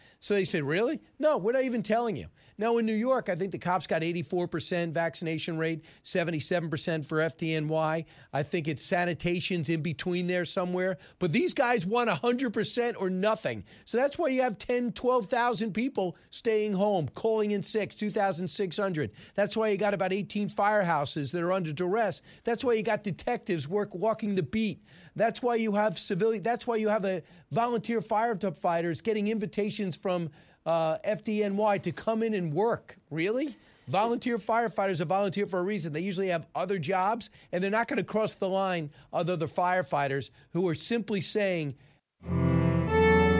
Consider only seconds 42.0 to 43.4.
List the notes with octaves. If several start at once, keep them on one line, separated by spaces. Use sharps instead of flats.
F2 C3 E3
E2 C#3 F#3 A4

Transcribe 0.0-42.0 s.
So they said, really? No, we're not even telling you. Now, in New York, I think the cops got 84% vaccination rate, 77% for FDNY. I think it's sanitation's in between there somewhere. But these guys want 100% or nothing. So that's why you have 10, 12,000 people staying home, calling in sick, 2,600. That's why you got about 18 firehouses that are under duress. That's why you got detectives work walking the beat. That's why you have civilian. That's why you have a volunteer firefighters getting invitations from uh, FDNY to come in and work. Really? Volunteer firefighters are volunteer for a reason. They usually have other jobs, and they're not going to cross the line other the firefighters who are simply saying,